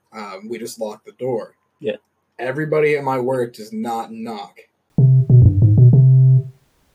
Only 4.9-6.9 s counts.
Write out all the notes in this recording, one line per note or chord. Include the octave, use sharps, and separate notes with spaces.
C3
B2
F2
G2
G#2
B2
C3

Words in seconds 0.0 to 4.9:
Um, we just lock the door. Yeah. Everybody at my work does not knock.